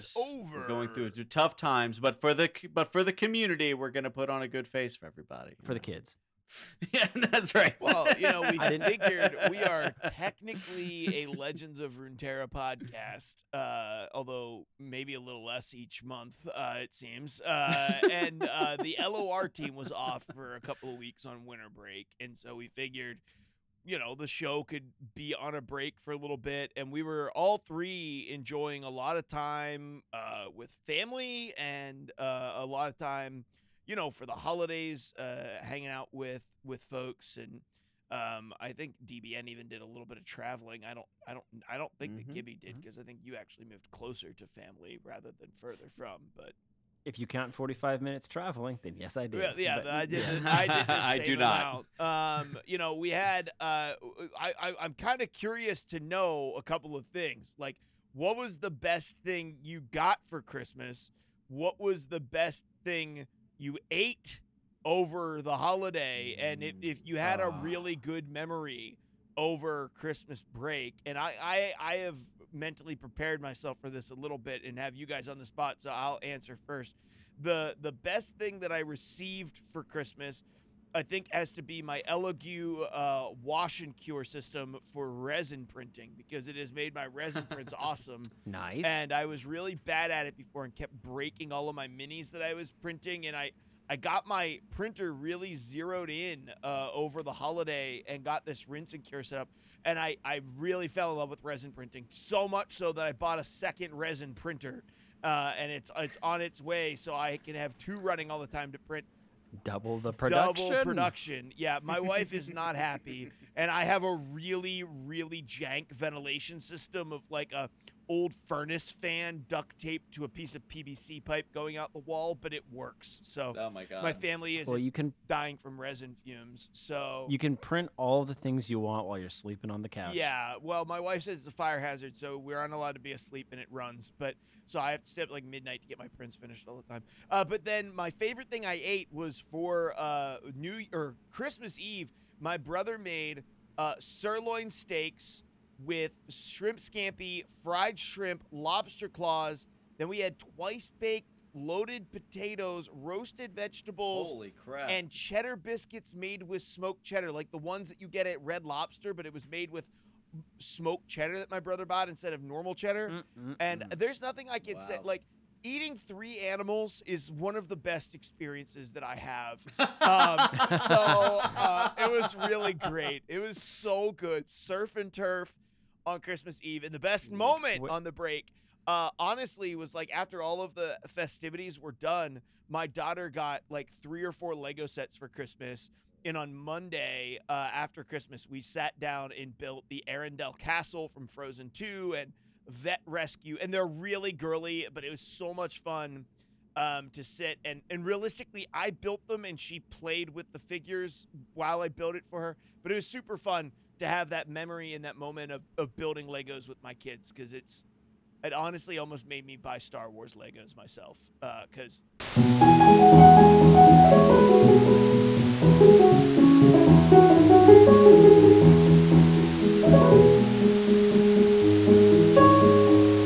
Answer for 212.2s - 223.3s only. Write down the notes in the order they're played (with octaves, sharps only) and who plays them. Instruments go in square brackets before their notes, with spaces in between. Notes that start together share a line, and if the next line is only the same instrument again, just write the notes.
[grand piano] B2
E3 G#5
G#5
G#3
F#5
E2
F#5
G#3 G#5
E2
F#5
E2
F#5
E5
G#3 C#5
B4
G#3
F#4
B2 F#4
G#4
G#3 B4
B2
B2
E2 B4
G#4
G#3
F#4
C#3
E3 C#4
C#3
E4
E2
E3 F#4
E4
G#2
F#4
G#2
G#4
G#3 C#5
G#4
E3
G#4
G#2
G#4
E2
E2
E2
E3
G#3
E2 E5
C#5
B4
B2 G#4
G#3
G#3
G#3
G#3
G#3
G#2
G#3
E3
G#2 C#5
G#3
G#2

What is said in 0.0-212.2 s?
It's over. We're going through, through tough times, but for the but for the community, we're gonna put on a good face for everybody. For the kids. yeah, that's right. Well, you know, we figured we are technically a Legends of Runeterra podcast, uh, although maybe a little less each month, uh, it seems. Uh, and uh, the LOR team was off for a couple of weeks on winter break, and so we figured, you know, the show could be on a break for a little bit, and we were all three enjoying a lot of time uh, with family and uh, a lot of time you know, for the holidays, uh, hanging out with with folks, and um, I think DBN even did a little bit of traveling. I don't, I don't, I don't think Mhm, that Gibby did because I think you actually moved closer to family rather than further from. But If you count 45 minutes traveling, then yes, I did. yeah, yeah, But- I did. yeah. I did. I do not. Um, you know, we had. Uh, I, I I'm kind of curious to know a couple of things. Like, what was the best thing you got for Christmas? What was the best thing you ate over the holiday? And if, if you had a Ah. really good memory over Christmas break, and I, I I have mentally prepared myself for this a little bit and have you guys on the spot, so I'll answer first. The the best thing that I received for Christmas, I think, has to be my Elegoo uh, wash and cure system for resin printing because it has made my resin prints awesome. Nice. And I was really bad at it before and kept breaking all of my minis that I was printing. And I, I got my printer really zeroed in uh, over the holiday and got this rinse and cure set up. And I, I really fell in love with resin printing so much so that I bought a second resin printer. Uh, and it's it's on its way, so I can have two running all the time to print double the production. Double production. Yeah, my wife is not happy, and I have a really, really jank ventilation system of like a old furnace fan duct taped to a piece of PVC pipe going out the wall, but it works. So Oh my god. my family is Well, you can dying from resin fumes. So you can print all the things you want while you're sleeping on the couch. Yeah, well, my wife says it's a fire hazard, so we aren't allowed to be asleep and it runs. But so I have to stay up like midnight to get my prints finished all the time. Uh, but then my favorite thing I ate was for uh, New or Christmas Eve. My brother made uh, sirloin steaks with shrimp scampi, fried shrimp, lobster claws. Then we had twice baked loaded potatoes, roasted vegetables, Holy crap. and cheddar biscuits made with smoked cheddar, like the ones that you get at Red Lobster, but it was made with smoked cheddar that my brother bought instead of normal cheddar. Mm-mm-mm. And there's nothing I can say like eating three animals is one of the best experiences that I have. Um, so uh, it was really great. It was so good. Surf and turf on Christmas Eve, and the best moment on the break. Uh, honestly, was like after all of the festivities were done, my daughter got like three or four Lego sets for Christmas. And on Monday, uh, after Christmas, we sat down and built the Arendelle Castle from Frozen 2 and Vet Rescue. And they're really girly, but it was so much fun um, to sit and and realistically, I built them and she played with the figures while I built it for her. But it was super fun to have that memory and that moment of of building Legos with my kids because it's it honestly almost made me buy Star Wars Legos myself because